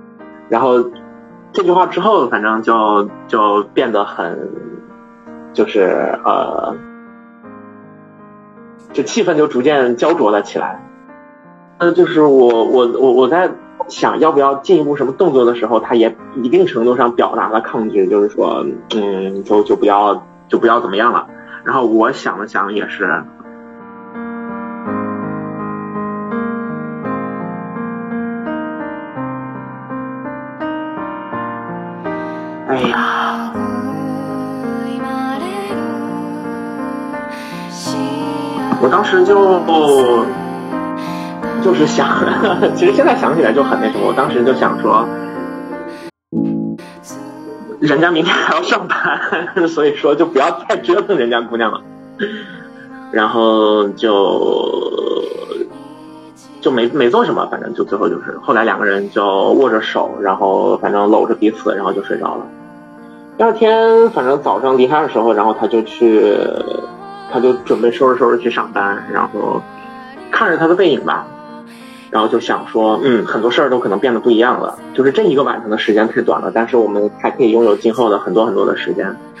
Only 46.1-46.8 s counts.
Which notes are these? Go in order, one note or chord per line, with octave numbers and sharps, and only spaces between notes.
E3 A3 C#4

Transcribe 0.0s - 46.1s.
然后这句话之后，反正就就变得很，就是呃，就气氛就逐渐焦灼了起来。呃，就是我我我我在想要不要进一步什么动作的时候，他也一定程度上表达了抗拒，就是说，嗯，就就不要就不要怎么样了。然后我想了想，也是。哎呀，我当时就就是想，其实现在想起来就很那什么。我当时就想说，